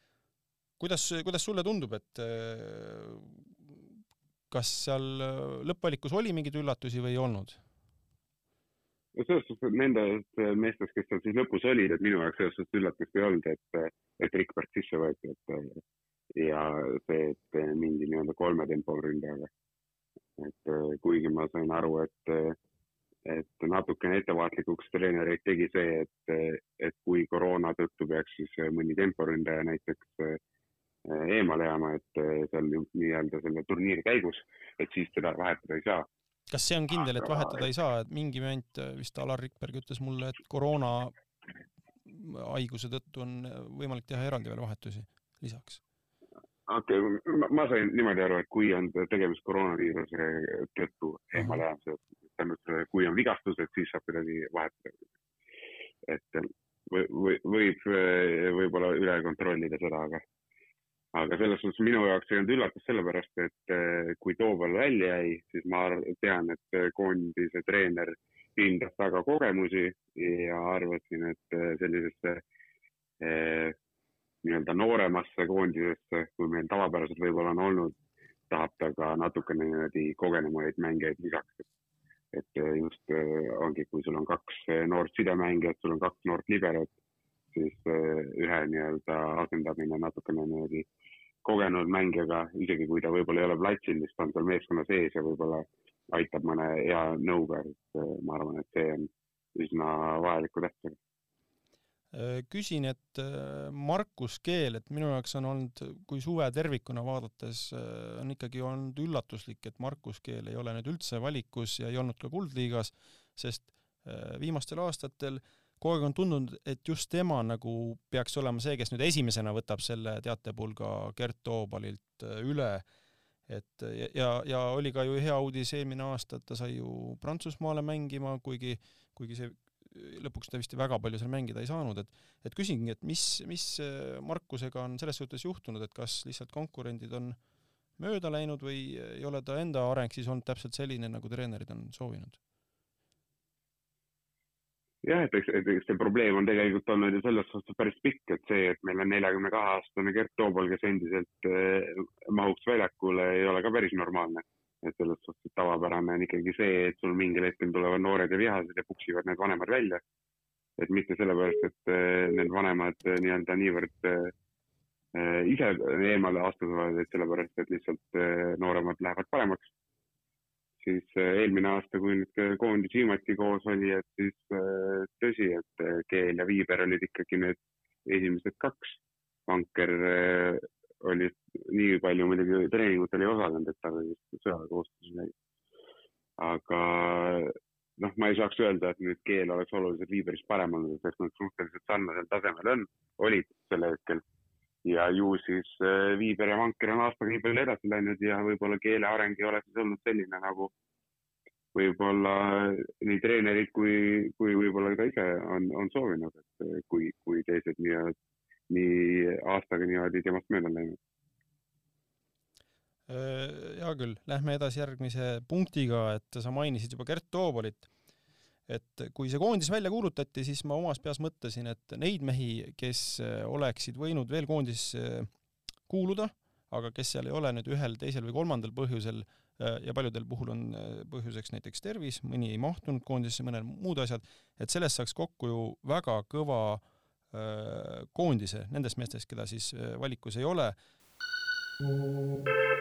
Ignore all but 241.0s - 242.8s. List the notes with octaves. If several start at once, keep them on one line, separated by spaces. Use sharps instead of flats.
F#6
C#3
A4 C5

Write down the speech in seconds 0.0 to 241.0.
kuidas, kuidas sulle tundub, et äh, kas seal äh, lõppvalikus oli mingeid üllatusi või ei olnud? selles suhtes nendest meestest, kes seal siis lõpus olid, et minu jaoks selles suhtes üllatust ei olnud, et, et Rikberg sisse võeti, et ja see, et mindi nii-öelda kolme tempo ründajaga. et kuigi ma sain aru, et, et natukene ettevaatlikuks treenereid tegi see, et, et kui koroona tõttu peaks siis mõni temporündaja näiteks Äh, eemale jääma, et äh, seal nii-öelda selle turniiri käigus, et siis teda vahetada ei saa. kas see on kindel, et vahetada ei saa, et mingi moment äh, vist Alar Rikberg ütles mulle, et koroona haiguse tõttu on võimalik teha eraldi veel vahetusi lisaks? okei okay,, ma sain niimoodi aru, et kui on tegemist koroonaviiruse tõttu eemale jäämisega, tähendab, kui on vigastus, et siis saab kuidagi vahetada. et või, või, võib võib-olla üle kontrollida seda, aga aga selles suhtes minu jaoks ei olnud üllatus sellepärast, et eh, kui Tooval välja jäi, siis ma tean, et eh, koondise treener hindas taga kogemusi ja arvasin, et eh, sellisesse eh, nii-öelda nooremasse koondisesse, kui meil tavapäraselt võib-olla on olnud, tahab ta ka natukene niimoodi kogenumaid mängijaid lisaks. et just ongi, kui sul on kaks noort sidemängijat, sul on kaks noort liberot, siis ühe nii-öelda asendamine natukene niimoodi kogenud mängijaga, isegi kui ta võib-olla ei ole platsil, siis ta on seal meeskonna sees ja võib-olla aitab mõne hea nõuga, et ma arvan, et see on üsna vajaliku tähtsusega. Äh, küsin, et äh, Markus Keel, et minu jaoks on olnud, kui suve tervikuna vaadates, äh, on ikkagi olnud üllatuslik, et Markus Keel ei ole nüüd üldse valikus ja ei olnud ka Kuldliigas, sest viimastel aastatel kogu aeg on tundunud, et just tema nagu peaks olema see, kes nüüd esimesena võtab selle teatepulga Gert Toobalilt üle. et ja, ja oli ka ju hea uudis eelmine aasta, et ta sai ju Prantsusmaale mängima, kuigi, kuigi see lõpuks ta vist väga palju seal mängida ei saanud, et et küsingi, et mis, mis äh, Markusega on selles suhtes juhtunud, et kas lihtsalt konkurendid on mööda läinud või ei ole ta enda areng siis olnud täpselt selline, nagu treenerid on soovinud? Jah, et eks, et eks see probleem on tegelikult olnud ju selles suhtes päris pikk, et see, et meil on neljakümne kahe aastane Gert Toobal, kes endiselt eh, mahuks väljakule, ei ole ka päris normaalne et selles suhtes tavapärane on ikkagi see, et sul mingil hetkel tulevad noored ja vihased ja puksivad need vanemad välja. et mitte sellepärast, et äh, need vanemad äh, nii-öelda niivõrd äh, ise eemale astuvad, vaid sellepärast, et lihtsalt nooremad lähevad paremaks. Siis eelmine aasta, kui nüüd koondis viimati koos oli, et siis tõsi, et Keel ja Viiber olid ikkagi need esimesed kaks. Vanker oli nii palju muidugi treeningutel ei osalenud, et ta oli sõjaväekohustuses näinud. aga noh, ma ei saaks öelda, et nüüd keel oleks oluliselt Viiberist parem olnud, sest nad suhteliselt sarnasel tasemel on, olid sel hetkel. Ja ju siis äh, Viiber ja Vanker on aastaga nii palju edasi läinud ja võib-olla keele areng ei ole siis olnud selline nagu võib-olla nii treenerid kui, kui võib-olla ta ise on, on soovinud, et kui, kui teised nii-öelda nii aastaga niimoodi temast mööda läinud. Äh, hea küll, lähme edasi järgmise punktiga, et sa mainisid juba Gert Toobalit. Et kui see koondis välja kuulutati, siis ma omas peas mõtlesin, et neid mehi, kes äh, oleksid võinud veel koondisse äh, kuuluda, aga kes seal ei ole nüüd ühel, teisel või kolmandal põhjusel ja paljudel puhul on põhjuseks näiteks tervis, mõni ei mahtunud koondisse, mõned muud asjad, et sellest saaks kokku ju väga kõva äh, Äh, koondise nendest meestest, keda siis äh, valikus ei ole